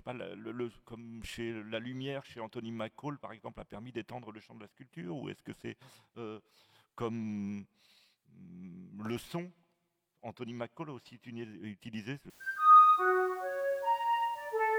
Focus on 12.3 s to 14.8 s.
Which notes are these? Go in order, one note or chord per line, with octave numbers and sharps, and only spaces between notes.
G6
D#6
F#4
C#5
A#5
D5
A4